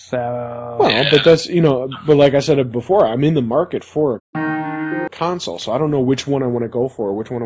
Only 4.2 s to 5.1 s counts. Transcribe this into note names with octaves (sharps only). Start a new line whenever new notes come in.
D#3 D#4
D4
D#4
F3